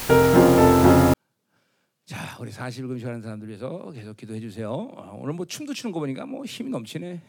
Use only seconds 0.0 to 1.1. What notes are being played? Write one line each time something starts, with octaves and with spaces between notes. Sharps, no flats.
F1 A#4
F2 C#3 F3
F1 A4
F2 C#3 F3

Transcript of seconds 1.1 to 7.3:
자, 우리 40일 금식하는 사람들 위해서 계속 기도해 주세요. 어, 오늘 뭐 춤도 추는 거 보니까 뭐 힘이 넘치네.